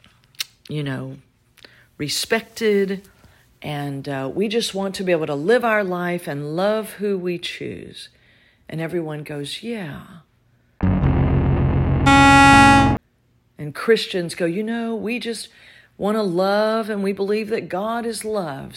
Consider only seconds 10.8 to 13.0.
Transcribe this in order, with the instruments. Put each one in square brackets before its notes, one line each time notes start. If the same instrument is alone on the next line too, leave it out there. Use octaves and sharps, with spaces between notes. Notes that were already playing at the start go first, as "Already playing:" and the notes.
[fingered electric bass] G1 F#2
F1 C#2
[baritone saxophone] C#4
[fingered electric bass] F1 A2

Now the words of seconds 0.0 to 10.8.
you know, respected and uh, we just want to be able to live our life and love who we choose. And everyone goes, yeah.